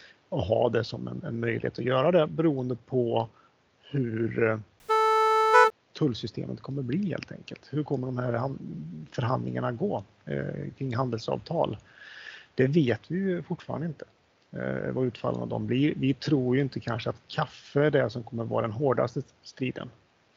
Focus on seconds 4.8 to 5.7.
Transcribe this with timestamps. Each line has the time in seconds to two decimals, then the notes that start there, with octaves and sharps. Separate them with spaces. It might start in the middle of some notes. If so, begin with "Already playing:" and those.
4.89 A4
5.53 B4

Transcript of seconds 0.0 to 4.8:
och ha det som en, en möjlighet att göra det beroende på hur eh,